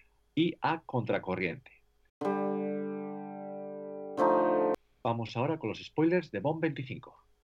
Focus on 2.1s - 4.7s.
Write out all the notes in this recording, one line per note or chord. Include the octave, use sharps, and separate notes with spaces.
D3 G3
D3 F3 A3 D#4